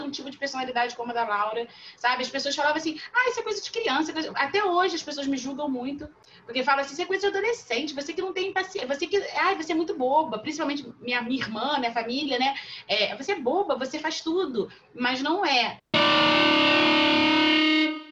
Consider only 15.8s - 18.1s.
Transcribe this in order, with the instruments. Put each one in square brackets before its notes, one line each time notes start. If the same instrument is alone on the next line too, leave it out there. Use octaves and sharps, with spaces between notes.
[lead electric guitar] D#4 D5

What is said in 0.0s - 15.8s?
de um tipo de personalidade como a da Laura, sabe? As pessoas falavam assim, ah, isso é coisa de criança. Até hoje as pessoas me julgam muito, porque falam assim, isso é coisa de adolescente, você que não tem paciência, você que, ai, você é muito boba, principalmente minha, minha irmã, minha família, né? É, você é boba, você faz tudo, mas não é.